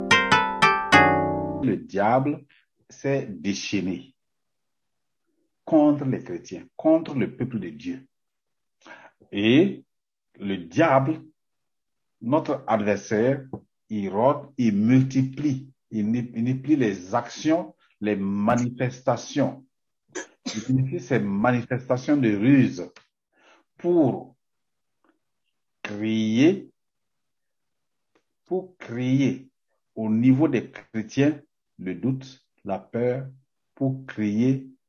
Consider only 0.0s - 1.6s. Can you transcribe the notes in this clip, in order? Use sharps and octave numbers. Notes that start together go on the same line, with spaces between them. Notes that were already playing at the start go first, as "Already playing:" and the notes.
Already playing: G3 C4 F4
A#4 C5
A4 B4
G4 A4
F#2 D#3 F#3 A3 D4 F#4 G#4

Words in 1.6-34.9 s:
le diable, s'est déchaîné contre les chrétiens, contre le peuple de Dieu. Et le diable, notre adversaire, il rôde, il multiplie, il multiplie les actions, les manifestations. Il multiplie ces manifestations de ruse pour créer, pour créer au niveau des chrétiens le doute, la peur, pour créer